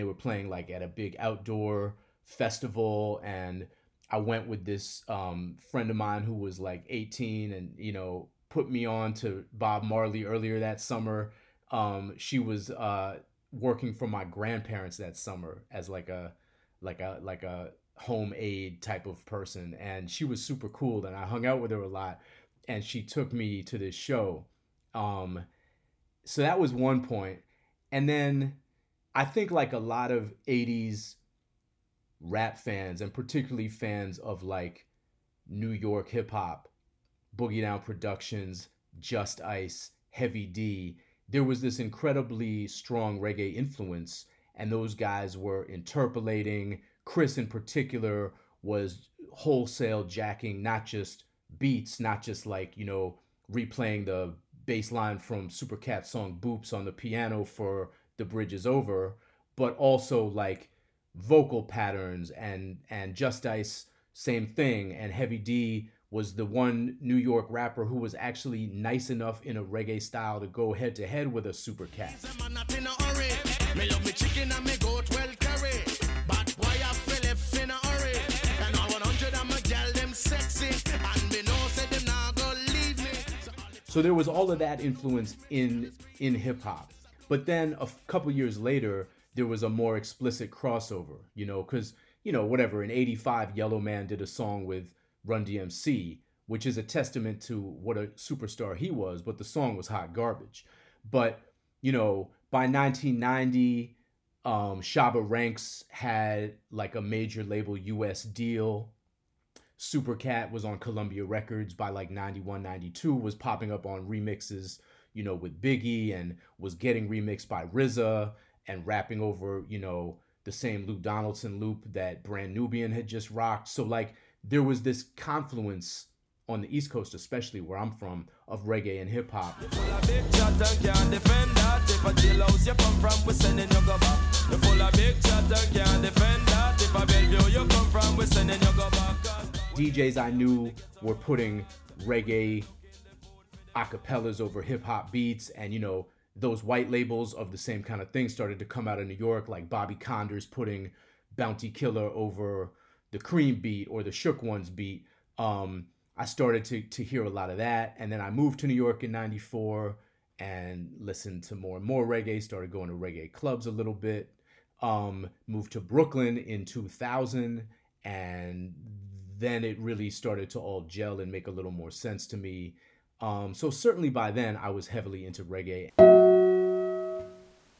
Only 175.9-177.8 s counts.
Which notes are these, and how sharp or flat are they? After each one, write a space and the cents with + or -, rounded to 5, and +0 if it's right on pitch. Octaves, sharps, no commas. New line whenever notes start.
F#3 +0 F#4 +0 D#5 +45